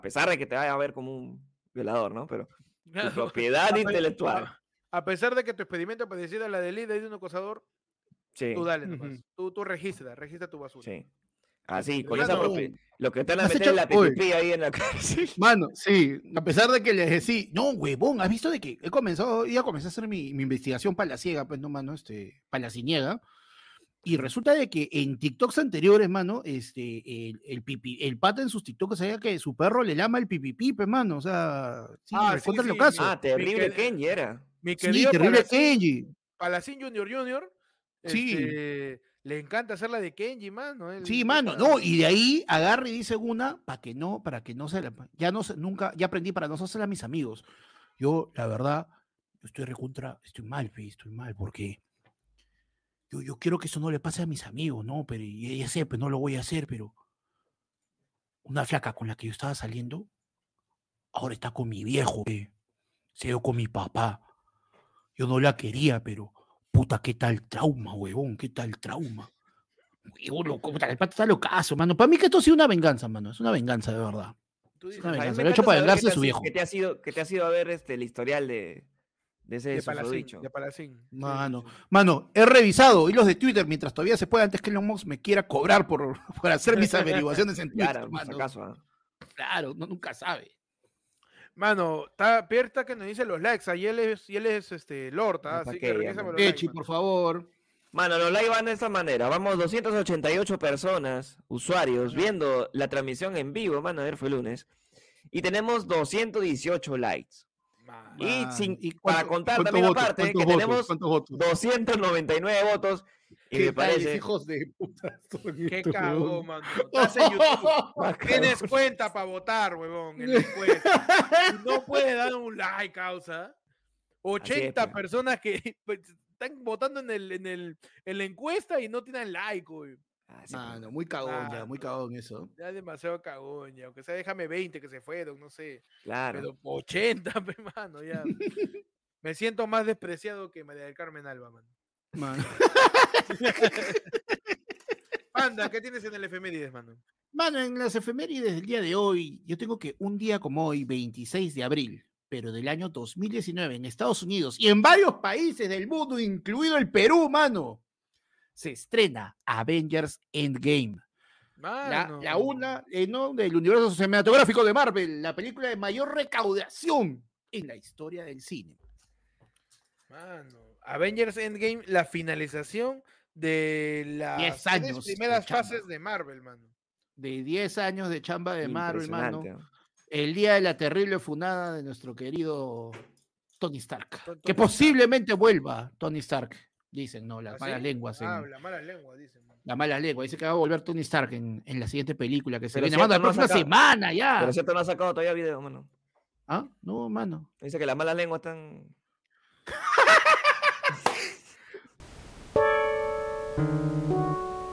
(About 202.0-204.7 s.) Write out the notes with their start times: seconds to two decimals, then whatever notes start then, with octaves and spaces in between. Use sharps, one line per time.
202.56 A4 C#5 D5
203.57 D3 D#3
204.10 F#4